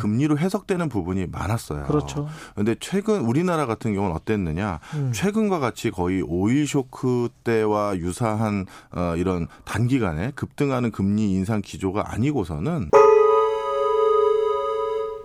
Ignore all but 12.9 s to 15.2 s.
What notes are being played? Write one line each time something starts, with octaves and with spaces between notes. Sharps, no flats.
G#4 A4 C#5 B5 D#6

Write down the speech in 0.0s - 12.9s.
금리로 해석되는 부분이 많았어요. 그렇죠. 근데 최근 우리나라 같은 경우는 어땠느냐? 음. 최근과 같이 거의 오일 쇼크 때와 유사한 어 이런 단기간에 급등하는 금리 인상 기조가 아니고서는